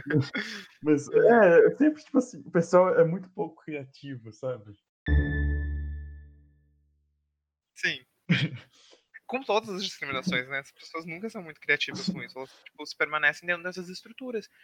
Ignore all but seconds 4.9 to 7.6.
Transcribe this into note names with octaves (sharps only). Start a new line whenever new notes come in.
D2 A6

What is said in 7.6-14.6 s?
Sim. Com todas as discriminações, né? As pessoas nunca são muito criativas com isso. Elas, tipo, se permanecem dentro dessas estruturas.